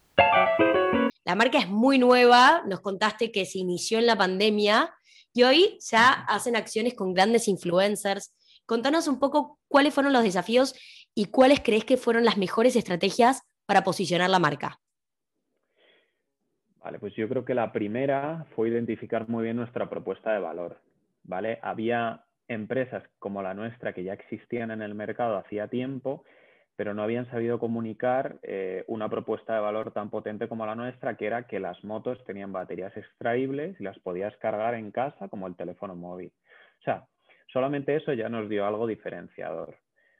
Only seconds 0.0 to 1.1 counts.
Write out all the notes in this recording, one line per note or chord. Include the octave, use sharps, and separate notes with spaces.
C#5 F5 A5
F#3 E5 F#5 G5 D6
E5
E4 G#4 C5
F#4 C#5
A#3 C#4 B4 C#5